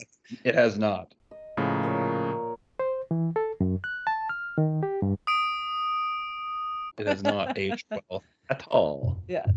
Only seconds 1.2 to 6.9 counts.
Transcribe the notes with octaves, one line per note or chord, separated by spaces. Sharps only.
D#5
A2 C#3 F3 A#3
A#2 A#4 C#5
C5
E3
A4
F#2
F#6
A5
F6
D#3
G4
G2
D#6 D7